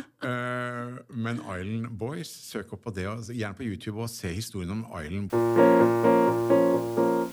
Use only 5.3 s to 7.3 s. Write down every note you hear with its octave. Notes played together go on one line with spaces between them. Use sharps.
A#2
F3 A#3 C#4
A#2
F3 A#3 C#4
A#2
F3 A#3 C#4
A#2
F3 A#3 C#4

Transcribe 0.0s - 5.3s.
uh, men Island Boys, søk opp på det, gjerne på YouTube og se historien om Island